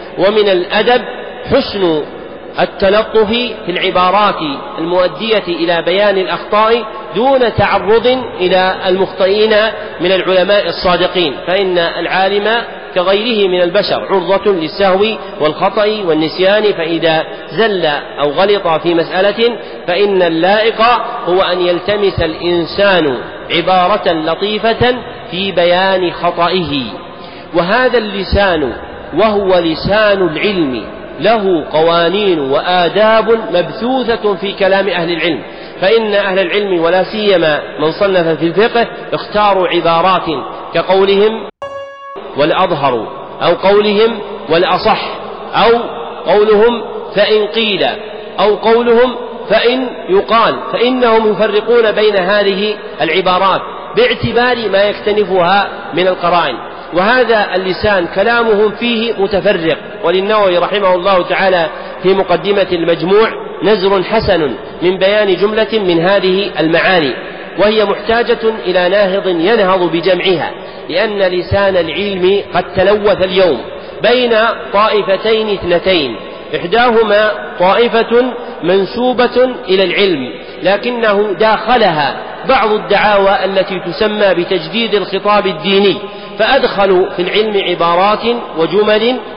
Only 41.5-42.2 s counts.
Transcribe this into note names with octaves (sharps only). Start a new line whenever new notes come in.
C#5